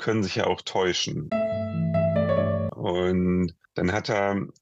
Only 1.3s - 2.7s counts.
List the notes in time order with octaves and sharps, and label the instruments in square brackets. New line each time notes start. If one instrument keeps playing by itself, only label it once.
[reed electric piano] A3 [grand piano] E5
[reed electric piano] G2
E3
[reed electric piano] G2 [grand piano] E5
[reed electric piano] A3 [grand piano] D5
[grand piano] C#5
[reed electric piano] G2 [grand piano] D5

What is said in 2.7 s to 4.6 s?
Und dann hat er